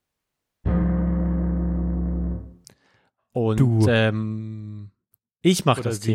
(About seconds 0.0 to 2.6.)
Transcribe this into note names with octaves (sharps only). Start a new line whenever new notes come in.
C2 G#2 F3 G#3